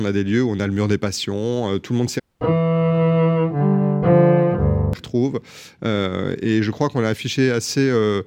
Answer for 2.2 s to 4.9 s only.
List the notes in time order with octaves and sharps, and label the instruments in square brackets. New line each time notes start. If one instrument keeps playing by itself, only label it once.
[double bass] E3
D3 G3
D3 F3
D2 G2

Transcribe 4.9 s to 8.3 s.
retrouve. et je crois qu'on a affiché assez